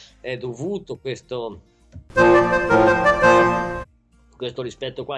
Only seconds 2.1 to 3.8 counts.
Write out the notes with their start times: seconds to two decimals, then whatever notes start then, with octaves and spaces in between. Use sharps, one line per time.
2.17 A#2 F3 C5
2.34 D5
2.52 C5
2.69 A2 F3 A#4
2.86 C5
3.05 D5
3.22 A#2 F3 C5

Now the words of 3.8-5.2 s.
questo rispetto qua.